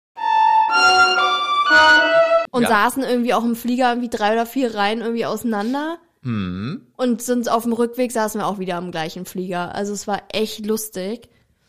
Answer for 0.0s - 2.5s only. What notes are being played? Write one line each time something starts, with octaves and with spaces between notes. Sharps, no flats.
A5 A#5
F#4 F6
D6
D#4 F#6
E5